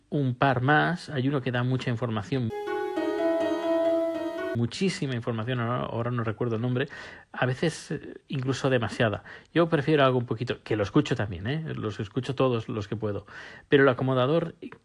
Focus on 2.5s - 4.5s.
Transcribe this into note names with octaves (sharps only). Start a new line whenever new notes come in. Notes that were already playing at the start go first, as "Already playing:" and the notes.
Already playing: G#4
F#4
D#4
E4
D#4
E4
E4
D#4
F#4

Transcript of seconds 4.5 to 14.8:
muchísima información, ahora, no recuerdo el nombre, a veces eh, incluso demasiada. Yo prefiero algo un poquito, que lo escucho también, ¿eh? los escucho todos los que puedo, pero el acomodador